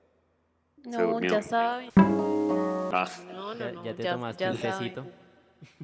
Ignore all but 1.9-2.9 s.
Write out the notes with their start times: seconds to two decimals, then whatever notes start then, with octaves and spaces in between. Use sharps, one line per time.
1.97 G#2 G3 C#4 E4 F5
2.19 D#4
2.49 F#3 F#4 D#5